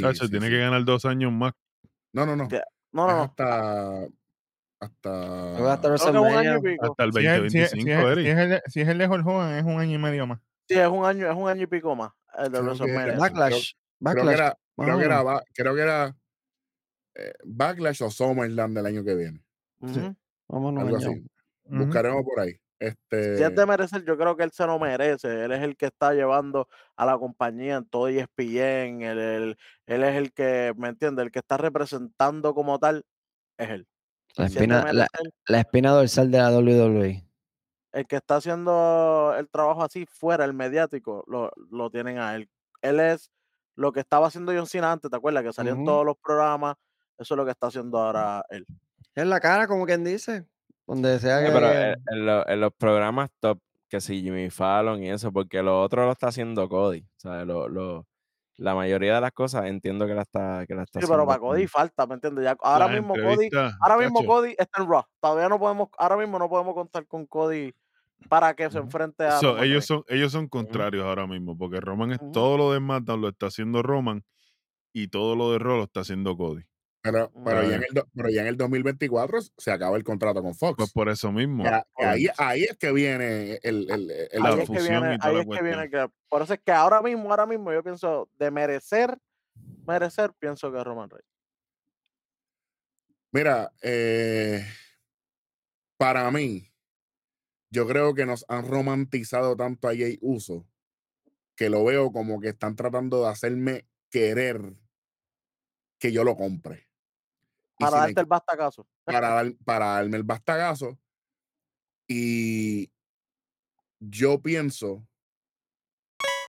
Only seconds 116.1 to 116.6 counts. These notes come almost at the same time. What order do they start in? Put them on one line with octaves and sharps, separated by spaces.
C#6 C#5 B5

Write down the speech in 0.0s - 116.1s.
Chacho, sí, tiene sí. que ganar dos años más. No, no, no. Que- no no no hasta. Hasta Hasta. WrestleMania. Hasta el Si es, si es- si 2025, es- si es el, de- si es el de Hulk Hogan, es un año y medio más. sí es un año es un año y pico más el de WrestleMania sí. Backlash. Creo que Backlash. era. Creo o que era, menos. ba- creo que era eh, Backlash o SummerSlam del año que viene. Ujú. Vámonos Algo así. Buscaremos por ahí. Si es Este. de merecer, yo creo que él se lo merece. Él es el que está llevando a la compañía en todo ESPN. Él, él, él es el que, ¿me entiende? El que está representando como tal, es él. La espina, la, la espina dorsal de la. WWE. el que está haciendo el trabajo así fuera, el mediático, lo, lo tienen a él. Él es lo que estaba haciendo John Cena antes, ¿te acuerdas? Que salía en Ujú. todos los programas. Eso es lo que está haciendo ahora él. Es la cara, como quien dice. Donde sea Sí, que. pero en, en lo- en los programas top, que si Jimmy Fallon y eso, porque lo otro lo está haciendo Cody. O sea, lo, lo- la mayoría de las cosas entiendo que la está, que la está Sí, pero para Cody falta, ¿me entiendes? Ya, ahora mismo Cody, ahora mismo. Cody está en Raw. Todavía no podemos, ahora mismo no podemos contar con Cody para que se enfrente a So, ellos, son, ellos son contrarios ahora mismo, porque Roman es todo lo de SmackDown lo está haciendo Roman y todo lo de Raw lo está haciendo Cody. Pero, pero, ya en el, pero ya en el 2024 se acaba el contrato con Fox. Pues por eso mismo. Que a- que pues, ahí, ahí es que viene el, el, el La Ahí es que viene, y toda ahí la es que viene cuestión. que, por eso es que ahora mismo, ahora mismo yo pienso de merecer, merecer, pienso que Roman Reigns. Mira, eh, para mí, yo creo que nos han romantizado tanto a Jay Uso que lo veo como que están tratando de hacerme querer que yo lo compre. Para darte el bastacazo. para, para darme el bastagazo. Y yo pienso